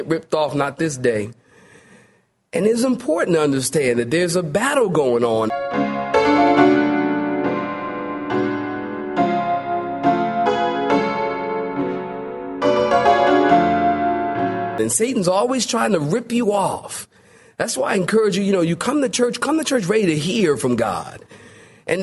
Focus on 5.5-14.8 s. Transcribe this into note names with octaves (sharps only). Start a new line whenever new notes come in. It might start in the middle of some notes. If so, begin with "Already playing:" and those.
Already playing: C#5 F5
C#3 G#3 B3
A4 C#5
D4
F4
F4
F#2 C#3 F#3 A3 D4 F#4
G#2 F3 G#3 B3
A2 G#3 B3 D4 F#4
C#3 F3 G#3 C#4 F4
C#3 F3 A3 F4
G#4 B4
F#2 C#3 F3 G#3 A4 C#5
C#3 F#3 B3
B2 A3 C#4 B4 D5
B4 D5
C#5 F5
F4 G#4
D4 F#4
F2 D3 F3 A3 F4
A2 F#3 C#4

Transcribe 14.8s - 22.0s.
and Satan's always trying to rip you off. That's why I encourage you, you know, you come to church, come to church ready to hear from God. And,